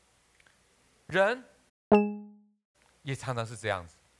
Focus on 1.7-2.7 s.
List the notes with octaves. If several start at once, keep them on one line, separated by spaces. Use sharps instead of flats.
G#3 G#4 E7